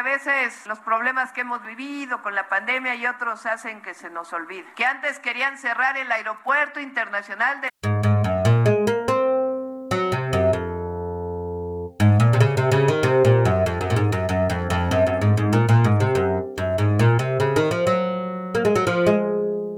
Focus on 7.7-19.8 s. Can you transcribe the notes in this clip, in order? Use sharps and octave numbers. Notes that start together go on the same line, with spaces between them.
G#2
G#2
F#2
A#2
G#3
A#3
C4
F#3
C3
F#2
F2
G#2
A#2
C3
C#3
C3
C#3
D#3
C3
A#2
F#2
F2
F#2
A#2
G#2
F#2
F#2
F2
F2
F#2
F#2
G#2
G#2
A#2
A#2
G#2
C3
F#2
F#2
G#2
A#2
C3
C#3
D#3
F3
F#3
A#3
G#3
F#3
F3
G#3